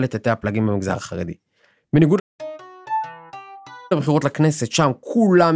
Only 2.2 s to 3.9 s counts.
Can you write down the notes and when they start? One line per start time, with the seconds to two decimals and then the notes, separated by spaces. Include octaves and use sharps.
2.40 D#4
2.59 F#4
2.87 A5
3.04 E3
3.33 G4
3.66 B4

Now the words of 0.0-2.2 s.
לתתי הפלגים במגזר החרדי. בניגוד